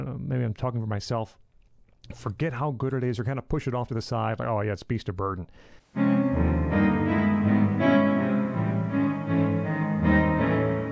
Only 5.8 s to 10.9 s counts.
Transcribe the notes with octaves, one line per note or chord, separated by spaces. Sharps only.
C3 F3 G#3 C#4
D#2 D3 F3
G2 D3 G3 A#3 D#4
D#3 G#3 B3 E4
G#2 D#3 G3 B3
B2 G#3 C#4 E4
C3 F3 G#3
A2 E3 G3
D#3 G#3 C#4
G#2 E3 A3 C#4
G#2 D#3 G#3
D#2 D#3 G3 C4 D#4
A2 E3 A3 C#4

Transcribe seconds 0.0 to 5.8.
know maybe I'm talking for myself forget how good it is or kind of push it off to the side like oh yeah it's beast of burden.